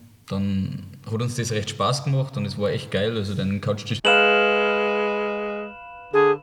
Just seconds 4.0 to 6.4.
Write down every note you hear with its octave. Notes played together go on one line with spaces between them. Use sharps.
G#3 B4 F5 E7 F#7
D3 G#4